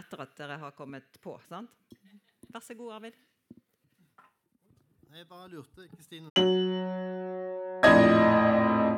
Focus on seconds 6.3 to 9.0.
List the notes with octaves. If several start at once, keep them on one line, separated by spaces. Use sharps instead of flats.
F#3 F#7
A#1 F2 A2 D5 D#5 G#6